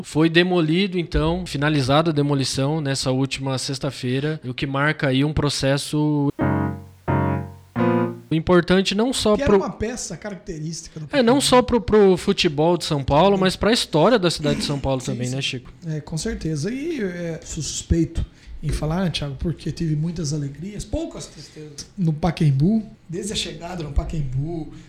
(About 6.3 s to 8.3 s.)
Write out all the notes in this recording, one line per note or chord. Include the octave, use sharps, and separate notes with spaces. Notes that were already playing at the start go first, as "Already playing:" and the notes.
F#2 C#3 G#3 D#4
F#2 C#3 G#3 D#4
A#2 F3 B3